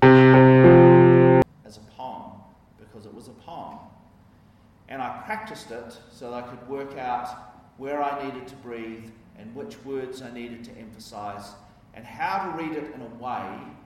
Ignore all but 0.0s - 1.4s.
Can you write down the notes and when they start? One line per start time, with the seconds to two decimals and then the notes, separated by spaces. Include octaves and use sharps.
0.02 C3
0.34 C3
0.64 F3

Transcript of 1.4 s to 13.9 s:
as a poem because it was a poem. And I practiced it so that I could work out where I needed to breathe and which words I needed to emphasize and how to read it in a way